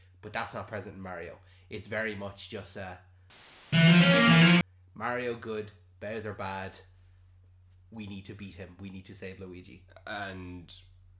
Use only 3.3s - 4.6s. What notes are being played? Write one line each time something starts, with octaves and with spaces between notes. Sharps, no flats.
E3
F3
C#4
A#3
E3
F3